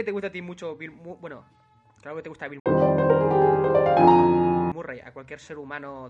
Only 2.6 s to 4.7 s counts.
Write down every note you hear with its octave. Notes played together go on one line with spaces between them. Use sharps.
F2 D#3 G3 C5
D5
C5
A#4
G#4
G4
G#4
G#4
C5
D5
F5
F2 D3 F3 G#5
A#5
A#5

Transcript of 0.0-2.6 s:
te gusta a ti mucho Bill Mu- Bueno, claro que te gusta Bill